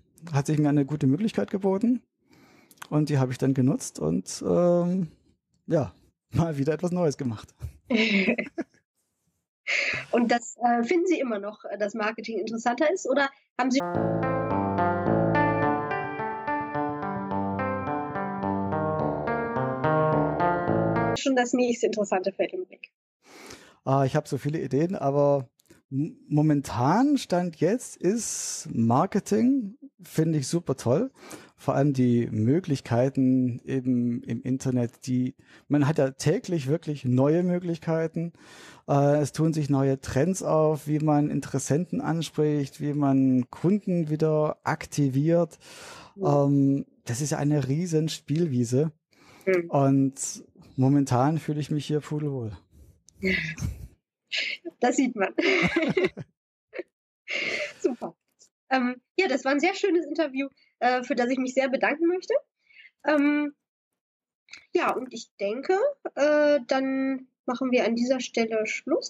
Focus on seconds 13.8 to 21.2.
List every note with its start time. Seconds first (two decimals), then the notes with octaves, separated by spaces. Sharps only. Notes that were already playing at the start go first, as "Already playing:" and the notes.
Already playing: F3
13.95 A1
14.23 C4
14.50 G2
14.78 F3
15.06 A1
15.35 D4
15.62 D3
15.91 G4
16.19 A3
16.48 D4
16.75 D3
17.02 G3
17.31 G2
17.59 C4
17.87 D3
18.15 G3
18.43 G2
18.72 D#3
18.99 D2
19.27 A#3
19.56 C3
19.84 D#3
20.13 D2
20.40 F3
20.68 A1
20.96 A#3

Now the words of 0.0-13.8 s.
hat sich mir eine gute Möglichkeit geboten. Und die habe ich dann genutzt und ähm, ja, mal wieder etwas Neues gemacht. und das äh, finden Sie immer noch, äh, dass Marketing interessanter ist oder haben Sie